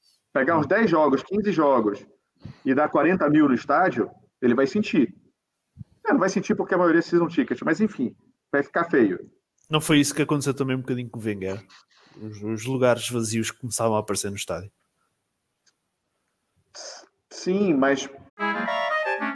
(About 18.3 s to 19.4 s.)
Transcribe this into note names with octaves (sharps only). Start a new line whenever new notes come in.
G#3 E4 G#4
F#3 G#3 A#3 C4 F4 G#4
D5 E5 F5 A#5 B5 C#6
D#5
G4 C5 D5 G#5 A5
A3 C#4 D4